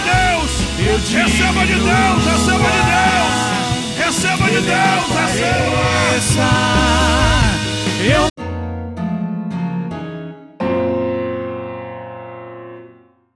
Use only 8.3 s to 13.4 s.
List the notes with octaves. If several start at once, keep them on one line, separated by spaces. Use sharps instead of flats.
F2 C#3 A#3 B3 D#4 C#5
E3 F3 G#3 A3
C#3 F3 F#3 A#3
E3 C#4 D#4 G#4
F#2 A#2 C4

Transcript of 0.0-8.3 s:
Deus! Eu Receba de Deus, receba de Deus! Receba de Deus, receba! Eu